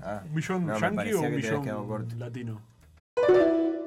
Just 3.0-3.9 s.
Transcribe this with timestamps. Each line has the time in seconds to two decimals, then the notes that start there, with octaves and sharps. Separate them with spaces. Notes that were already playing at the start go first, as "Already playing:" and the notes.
3.17 B4
3.23 D5
3.28 F#4
3.34 D5
3.40 E4